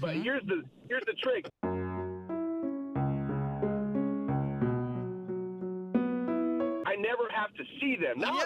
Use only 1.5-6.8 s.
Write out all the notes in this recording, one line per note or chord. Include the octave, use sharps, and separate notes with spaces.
F#2
F#3
E4
C#4
C#2
C#3
G#3
C#4
C#2
B2
F#3
F#3
F#3
B3
E4
C#5